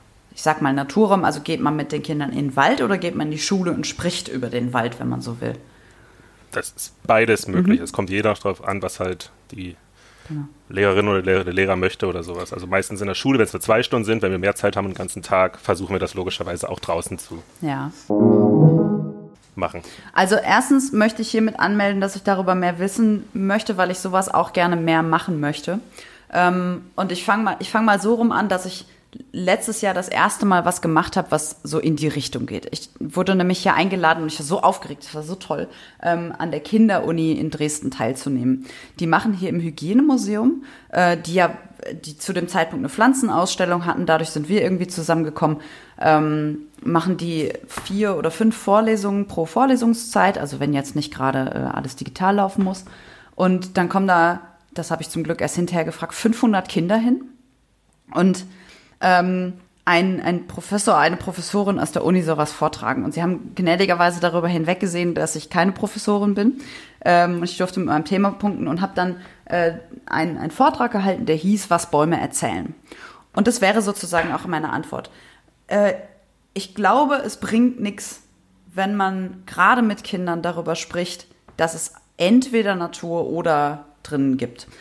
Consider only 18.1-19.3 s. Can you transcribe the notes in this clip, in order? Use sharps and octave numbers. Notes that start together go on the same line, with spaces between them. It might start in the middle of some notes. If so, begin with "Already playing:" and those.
Already playing: G#2
A#2
D#3
E3
G#3